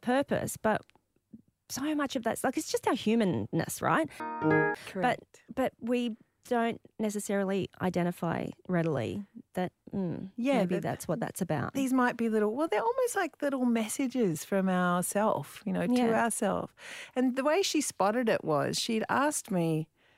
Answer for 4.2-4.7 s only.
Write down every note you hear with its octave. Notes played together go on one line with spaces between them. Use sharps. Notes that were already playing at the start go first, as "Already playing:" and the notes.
Already playing: A#3 D#4 F4
D#3 A#4
G#4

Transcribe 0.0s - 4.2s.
purpose but so much of that's like it's just our humanness, right?